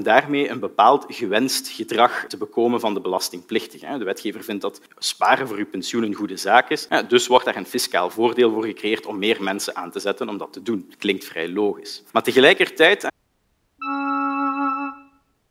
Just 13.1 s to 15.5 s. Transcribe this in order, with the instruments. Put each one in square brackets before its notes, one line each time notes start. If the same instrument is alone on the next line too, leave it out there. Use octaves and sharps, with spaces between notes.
[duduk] C#4 [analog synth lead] E6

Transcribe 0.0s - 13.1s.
daarmee een bepaald gewenst gedrag te bekomen van de belastingplichtige. De wetgever vindt dat sparen voor uw pensioen een goede zaak is, dus wordt daar een fiscaal voordeel voor gecreëerd om meer mensen aan te zetten om dat te doen. Klinkt vrij logisch. Maar tegelijkertijd